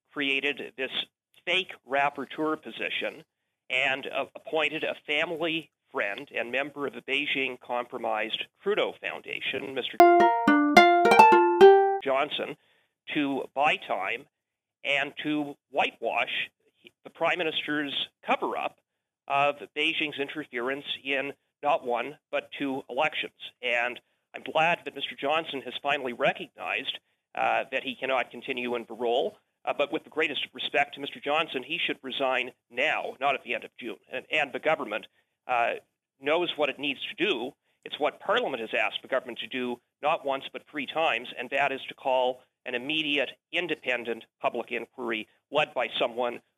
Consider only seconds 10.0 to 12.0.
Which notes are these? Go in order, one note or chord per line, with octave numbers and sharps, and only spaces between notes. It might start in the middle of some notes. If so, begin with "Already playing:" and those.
Already playing: F4 F5
A#4
D4
F4 F5
A#4
G5
A5
F4
G4